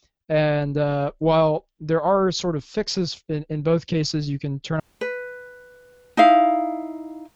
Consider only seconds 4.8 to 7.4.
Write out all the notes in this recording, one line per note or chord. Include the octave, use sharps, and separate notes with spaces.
B4
D#4 E4 F5